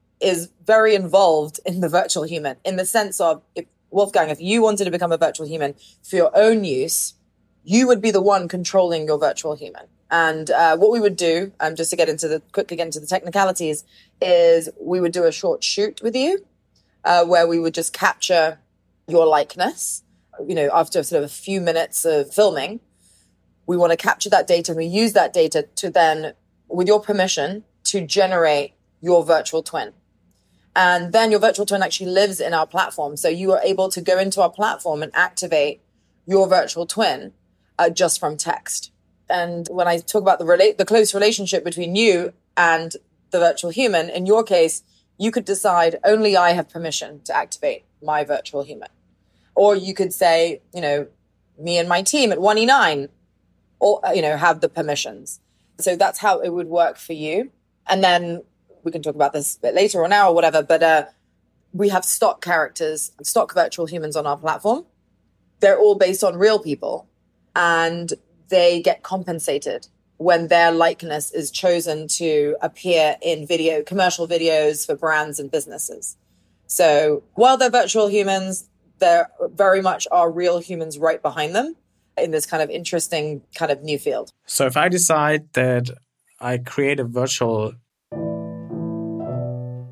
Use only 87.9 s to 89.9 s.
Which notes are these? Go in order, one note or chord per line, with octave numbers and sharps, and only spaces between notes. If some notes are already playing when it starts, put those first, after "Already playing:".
A2 E3 D5
A2 E3
E5
B2 D5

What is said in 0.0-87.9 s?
is very involved in the virtual human in the sense of if Wolfgang, if you wanted to become a virtual human for your own use, you would be the one controlling your virtual human. And uh, what we would do, um, just to get into the quickly get into the technicalities, is we would do a short shoot with you, uh, where we would just capture your likeness. You know, after sort of a few minutes of filming, we want to capture that data and we use that data to then, with your permission, to generate your virtual twin. And then your virtual twin actually lives in our platform. So you are able to go into our platform and activate your virtual twin uh, just from text. And when I talk about the relate, the close relationship between you and the virtual human, in your case, you could decide only I have permission to activate my virtual human. Or you could say, you know, me and my team at 1E9, or, you know, have the permissions. So that's how it would work for you. And then we can talk about this a bit later or now or whatever, but uh, we have stock characters, stock virtual humans on our platform. They're all based on real people and they get compensated when their likeness is chosen to appear in video, commercial videos for brands and businesses. So while they're virtual humans, there very much are real humans right behind them in this kind of interesting kind of new field. So if I decide that I create a virtual